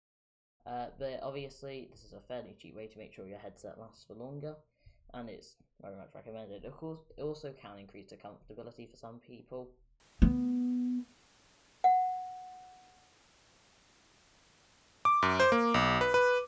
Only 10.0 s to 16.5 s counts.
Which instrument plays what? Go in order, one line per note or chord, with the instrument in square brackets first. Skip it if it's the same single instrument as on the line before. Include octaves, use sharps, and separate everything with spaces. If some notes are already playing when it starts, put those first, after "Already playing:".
[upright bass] B3
[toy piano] F#5
[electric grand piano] D6
F#2
C5
A#3
B1
B4
B4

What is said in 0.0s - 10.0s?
Uh, but obviously, this is a fairly cheap way to make sure your headset lasts for longer, and it's very much recommended. Of course, it also can increase the comfortability for some people,